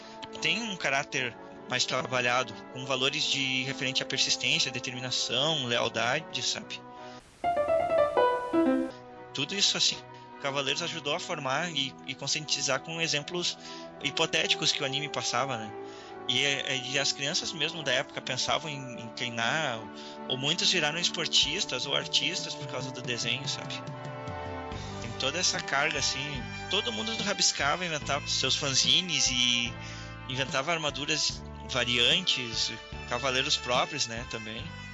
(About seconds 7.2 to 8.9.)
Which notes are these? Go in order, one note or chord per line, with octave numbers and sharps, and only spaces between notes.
F5
D5
E5
F5
E5
D5
B4
E4
C4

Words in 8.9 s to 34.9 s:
Tudo isso assim, Cavaleiros ajudou a formar e, e conscientizar com exemplos hipotéticos que o anime passava, né? E, e, as crianças mesmo da época pensavam em, em treinar, ou, muitos viraram esportistas ou artistas por causa do desenho, sabe? Tem toda essa carga assim. Todo mundo rabiscava, inventava seus fanzines e inventava armaduras variantes, cavaleiros próprios, né, também.